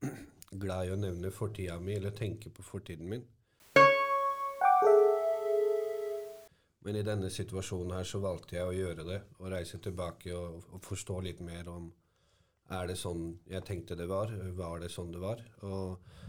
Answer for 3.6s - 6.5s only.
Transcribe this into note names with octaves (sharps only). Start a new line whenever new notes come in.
C#5 C#6
F#5 G5 D6
G#4 A4 E5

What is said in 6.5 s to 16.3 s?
Men i denne situasjonen her så valgte jeg å gjøre det. Å reise tilbake og, og, forstå litt mer om Er det sånn jeg tenkte det var? Var det sånn det var? Og